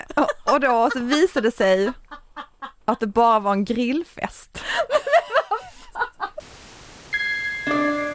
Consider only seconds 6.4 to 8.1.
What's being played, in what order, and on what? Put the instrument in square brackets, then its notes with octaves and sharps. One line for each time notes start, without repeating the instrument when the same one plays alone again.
[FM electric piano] G#6 C7
[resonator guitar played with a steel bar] D4 D5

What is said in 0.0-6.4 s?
och då så visade det sig att det bara var en grillfest.